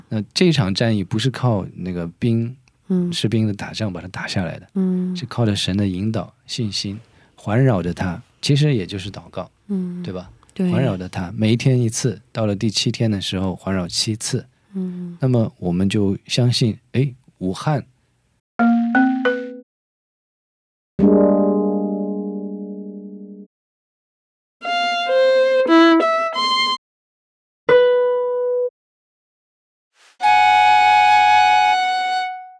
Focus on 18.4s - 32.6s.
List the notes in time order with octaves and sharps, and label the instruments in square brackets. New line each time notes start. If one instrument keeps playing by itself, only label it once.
[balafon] A#3
C4
B4
[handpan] G3 G#3 A#3 D4
[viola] F5
C5
E4
E5
C6
[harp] B4
[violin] F#5 [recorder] G#5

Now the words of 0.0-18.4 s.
那这场战役不是靠那个兵嗯。士兵的打仗把它打下来的，嗯。是靠着神的引导、信心环绕着它，其实也就是祷告，嗯。对吧？对。环绕着它，每一天一次，到了第七天的时候环绕七次，嗯。那么我们就相信，哎，武汉，